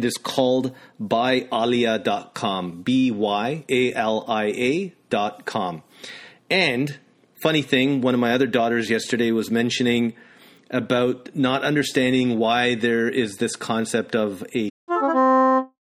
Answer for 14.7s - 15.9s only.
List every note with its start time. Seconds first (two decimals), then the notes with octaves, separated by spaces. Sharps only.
14.90 F4
14.96 A4
15.02 C#4
15.07 E4
15.13 C4